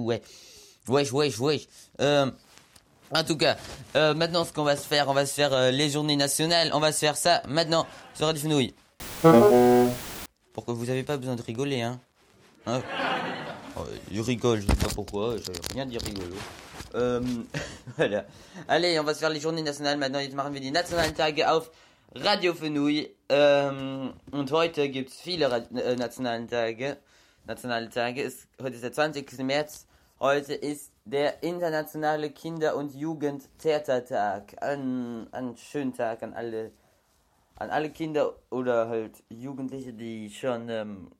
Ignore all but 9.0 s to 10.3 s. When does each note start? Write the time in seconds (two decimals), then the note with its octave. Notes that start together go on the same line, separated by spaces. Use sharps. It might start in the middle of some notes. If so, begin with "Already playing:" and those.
9.24 E3
9.32 A#2
9.40 G#3
9.48 B2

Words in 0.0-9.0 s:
Ouais, wesh, wesh, wesh. Euh, en tout cas, euh, maintenant ce qu'on va se faire, on va se faire euh, les journées nationales, on va se faire ça maintenant sur Radio Fenouille.